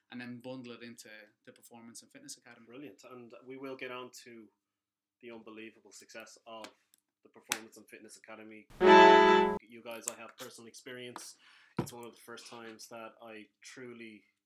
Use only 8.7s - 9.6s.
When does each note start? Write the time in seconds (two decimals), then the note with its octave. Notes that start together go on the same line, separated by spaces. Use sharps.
8.82 F#3 G#3 E4 A5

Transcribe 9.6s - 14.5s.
You guys, I have personal experience. It's one of the first times that I truly